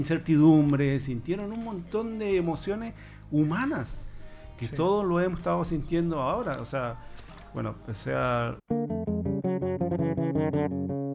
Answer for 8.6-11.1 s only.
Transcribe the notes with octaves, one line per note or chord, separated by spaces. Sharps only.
D3 A#3
F2 A3
F2 G#3
C#3 G3
C#3 F#3
F#2 F#3
F#2 F3
F3
C#3 E3
C#3 E3
F#2 D#3
F#2 D3
C#3
C#3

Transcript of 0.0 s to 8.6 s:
incertidumbre, sintieron un montón de emociones humanas que Sí. todos lo hemos estado sintiendo ahora. O sea, bueno, o sea,